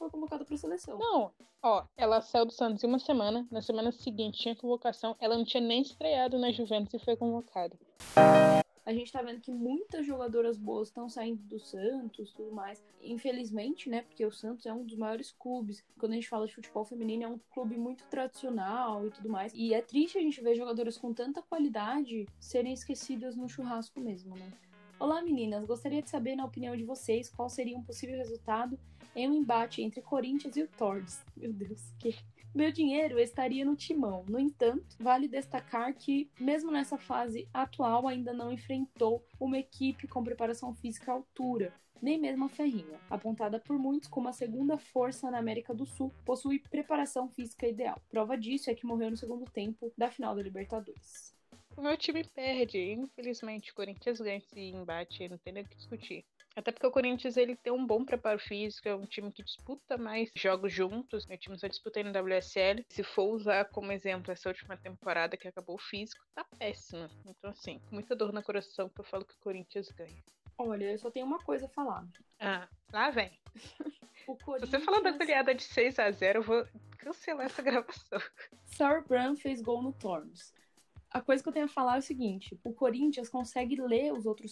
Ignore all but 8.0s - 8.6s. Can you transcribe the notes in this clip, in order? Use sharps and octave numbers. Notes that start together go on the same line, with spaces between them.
C3 D#3 G3 D#5 G5
D#5